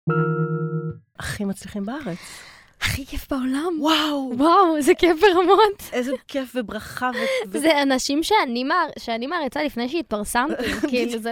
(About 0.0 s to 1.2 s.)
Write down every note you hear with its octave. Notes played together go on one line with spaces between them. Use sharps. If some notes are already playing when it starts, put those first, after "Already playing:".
D#3 E3 F4 A#4 E6 F6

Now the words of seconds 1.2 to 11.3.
הכי מצליחים בארץ. הכי כיף בעולם. וואו, וואו, איזה כיף ברמות. איזה כיף וברכה. ו- זה אנשים שאני, מער... שאני מעריצה לפני שהתפרסמתי, כאילו, זה